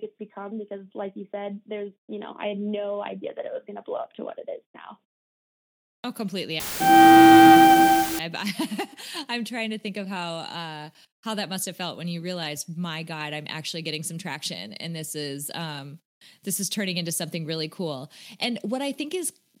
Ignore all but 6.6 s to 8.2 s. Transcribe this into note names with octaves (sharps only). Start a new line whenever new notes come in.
E4 G5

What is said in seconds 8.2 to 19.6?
I, I'm trying to think of how uh, how that must have felt when you realized, my God, I'm actually getting some traction, and this is um, this is turning into something really cool. And what I think is